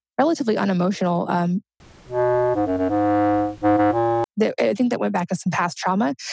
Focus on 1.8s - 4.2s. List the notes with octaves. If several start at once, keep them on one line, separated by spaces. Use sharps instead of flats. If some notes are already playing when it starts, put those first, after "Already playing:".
B2
G#2
F#2
F#2
G#2
G#2
G#2
A#2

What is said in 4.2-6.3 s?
I think that went back to some past trauma,